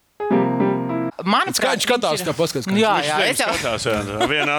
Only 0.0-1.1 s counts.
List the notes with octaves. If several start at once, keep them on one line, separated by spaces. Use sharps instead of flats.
G#4
C3 F3 G3 A#3 G4
G3 G4
E4